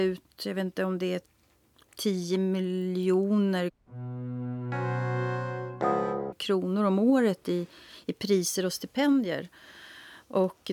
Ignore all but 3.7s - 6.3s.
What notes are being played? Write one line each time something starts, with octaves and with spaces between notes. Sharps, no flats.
B2
F#3 C#4 F#4 C5
C#2 F3 E4 C5 F#5 D#6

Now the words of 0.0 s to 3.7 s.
ut, jag vet inte om det är 10 miljoner